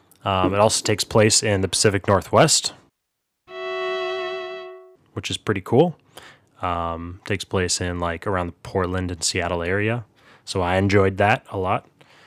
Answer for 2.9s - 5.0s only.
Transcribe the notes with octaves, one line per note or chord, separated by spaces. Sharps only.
F#4 E5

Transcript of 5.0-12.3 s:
which is pretty cool. Um, takes place in like around the Portland and Seattle area. So I enjoyed that a lot.